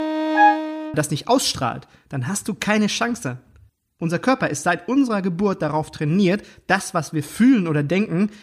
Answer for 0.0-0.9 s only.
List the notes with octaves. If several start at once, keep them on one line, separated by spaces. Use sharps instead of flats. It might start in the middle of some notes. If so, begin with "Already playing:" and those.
Already playing: D#4
G#5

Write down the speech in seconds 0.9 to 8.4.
das nicht ausstrahlt, dann hast du keine Chance. Unser Körper ist seit unserer Geburt darauf trainiert, das, was wir fühlen oder denken,